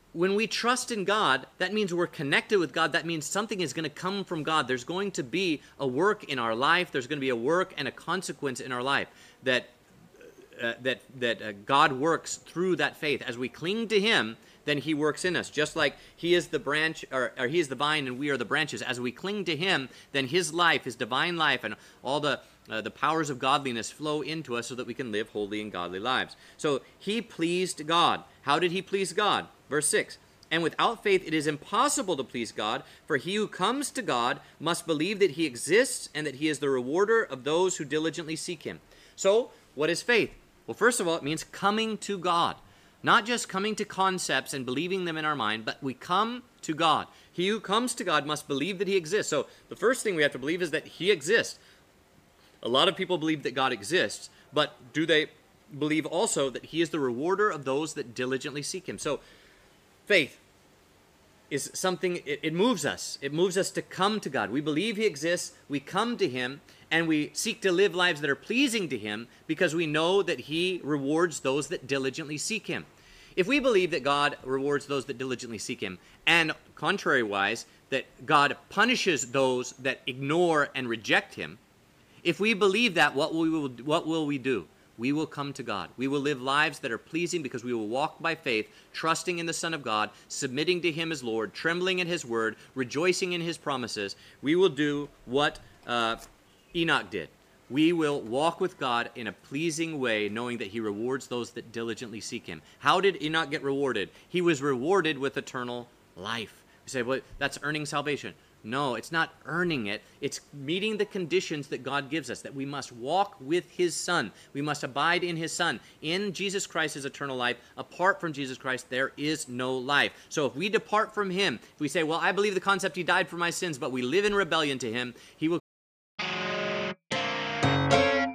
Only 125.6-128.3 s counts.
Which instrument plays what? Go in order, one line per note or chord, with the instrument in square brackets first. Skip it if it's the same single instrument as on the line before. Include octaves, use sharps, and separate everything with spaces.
[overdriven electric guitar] F#3 G#3
[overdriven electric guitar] D3 A#3 [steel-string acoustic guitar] C4
[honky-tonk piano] F#1 [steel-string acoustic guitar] F#5
[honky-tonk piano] F2 F5 D7 [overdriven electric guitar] C#4 [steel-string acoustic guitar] A4 C5 C#5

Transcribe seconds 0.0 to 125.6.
when we trust in God, that means we're connected with God. That means something is going to come from God. There's going to be a work in our life. There's going to be a work and a consequence in our life that uh, that that uh, God works through that faith. As we cling to Him, then He works in us. Just like He is the branch, or, or, He is the vine, and we are the branches. As we cling to Him, then His life, His divine life, and all the uh, the powers of godliness flow into us, so that we can live holy and godly lives. So He pleased God. How did He please God? Verse six. And without faith, it is impossible to please God, for he who comes to God must believe that he exists and that he is the rewarder of those who diligently seek him. So, what is faith? Well, first of all, it means coming to God. Not just coming to concepts and believing them in our mind, but we come to God. He who comes to God must believe that He exists. So the first thing we have to believe is that He exists. A lot of people believe that God exists, but do they believe also that He is the rewarder of those that diligently seek Him? So faith is something, it, it moves us. It moves us to come to God. We believe He exists, we come to Him, and we seek to live lives that are pleasing to Him because we know that He rewards those that diligently seek Him. If we believe that God rewards those that diligently seek Him, and contrary wise, that God punishes those that ignore and reject him, if we believe that, what will we, what will we do? We will come to God. We will live lives that are pleasing because we will walk by faith, trusting in the Son of God, submitting to Him as Lord, trembling at His word, rejoicing in His promises. We will do what uh, Enoch did. We will walk with God in a pleasing way, knowing that He rewards those that diligently seek Him. How did Enoch get rewarded? He was rewarded with eternal life. You say, well, that's earning salvation. No, it's not earning it. It's meeting the conditions that God gives us, that we must walk with His Son. We must abide in His Son. In Jesus Christ is eternal life. Apart from Jesus Christ, there is no life. So if we depart from Him, if we say, Well, I believe the concept He died for my sins, but we live in rebellion to Him, He will